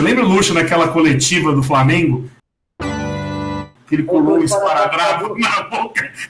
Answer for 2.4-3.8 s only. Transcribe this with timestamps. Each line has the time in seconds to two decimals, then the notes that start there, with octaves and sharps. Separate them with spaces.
2.80 D2 G2 D4 B4 B6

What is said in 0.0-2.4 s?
Lembra o Luxo naquela coletiva do Flamengo?